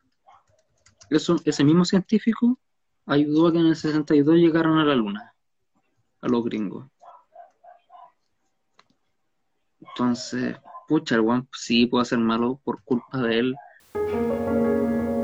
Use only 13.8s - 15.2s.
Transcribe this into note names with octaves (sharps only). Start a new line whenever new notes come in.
G#4
A#3
C#5
C#4
G#4
A#3
C#5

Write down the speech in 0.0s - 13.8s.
Eso, ese mismo científico ayudó a que en el 62 llegaran a la luna, a los gringos. Entonces, pucha, el weón sí puede ser malo por culpa de él.